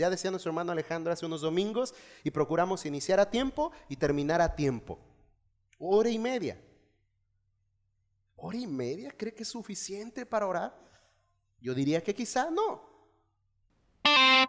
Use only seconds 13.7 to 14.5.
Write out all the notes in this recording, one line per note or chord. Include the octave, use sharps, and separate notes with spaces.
D4
C4